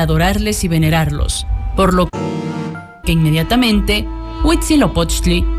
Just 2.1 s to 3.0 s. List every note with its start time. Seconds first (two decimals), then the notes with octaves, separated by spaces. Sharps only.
2.13 G2 D#3 E3 F#3 A#3 A4
2.75 F5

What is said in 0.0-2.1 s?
adorarles y venerarlos, por lo